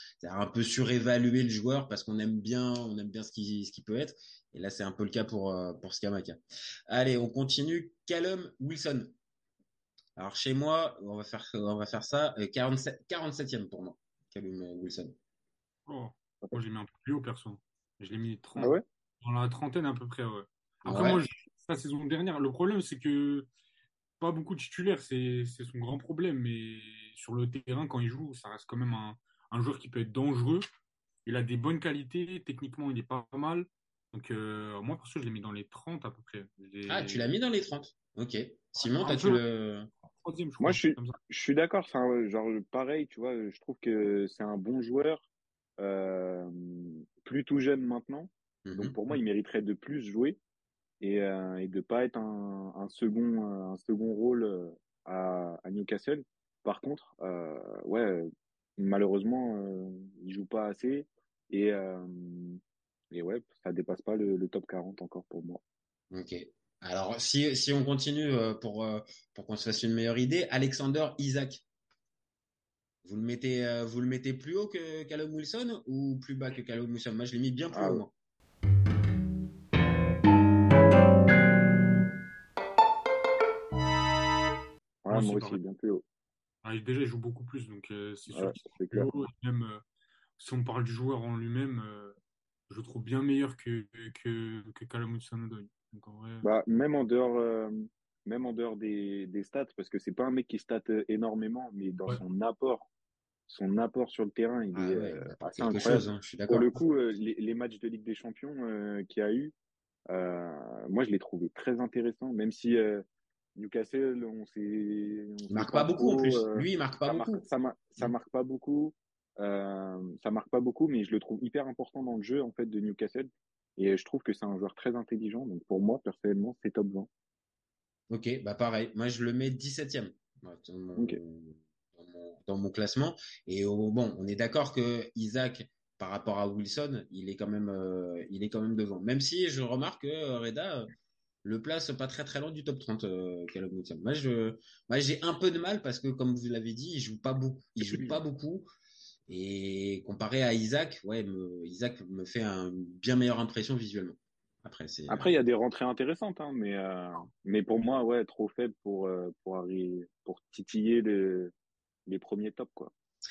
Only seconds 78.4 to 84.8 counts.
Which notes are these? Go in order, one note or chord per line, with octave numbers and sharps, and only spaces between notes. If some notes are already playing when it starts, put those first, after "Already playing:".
G2
G#1 F2
D#2 F#3
A#1 E2 D3
G2 G#3 D#4 A5
C#3 E3 E4 C#5 B5
F#3 G3 C4
A#2 D#3 F#6 G#6 C7
G3
A5
C5
C5
A4
C2 D#4 A4 B5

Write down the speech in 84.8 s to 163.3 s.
Ouais, Moi moi aussi, bien plus haut. Ah, déjà, il joue beaucoup plus, donc euh, c'est sûr Ouais, qu'il est c'est plus clair. haut. Et même euh, si on parle du joueur en lui-même, euh, je le trouve bien meilleur que, que, que Callum Hudson-Odoi. Donc en vrai, Bah, même en dehors, euh, même en dehors des, des stats, parce que c'est pas un mec qui stat énormément, mais dans ouais. son apport, son apport sur le terrain, il Ah est ouais, euh, assez incroyable. chose, hein, je suis Pour le coup, euh, les, les matchs de Ligue des Champions euh, qu'il y a eu, euh, moi je l'ai trouvé très intéressant, même si euh, Newcastle, on sait marque pas pas beaucoup en plus. euh, Lui, il marque pas ça marque, beaucoup. ça, mar- ça marque pas beaucoup, euh, ça marque pas beaucoup, mais je le trouve hyper important dans le jeu en fait de Newcastle. Et je trouve que c'est un joueur très intelligent. Donc pour moi, personnellement, c'est top 20. Ok, bah pareil. Moi, je le mets 17e ouais, dans mon, Ok. Dans mon, dans mon classement. Et au- bon, on est d'accord que Isaac, par rapport à Wilson, il est quand même, euh, il est quand même devant. Même si je remarque que euh, Reda euh, le place pas très très loin du top 30, euh. Moi, je, moi, j'ai un peu de mal parce que, comme vous l'avez dit, il joue pas beaucoup. Il joue pas beaucoup. Et comparé à Isaac, ouais, me, Isaac me fait un, une bien meilleure impression visuellement. Après, c'est. Après, il y a des rentrées intéressantes, hein, mais euh, mais pour moi, ouais, trop faible pour euh, pour pour titiller le, les premiers tops, quoi.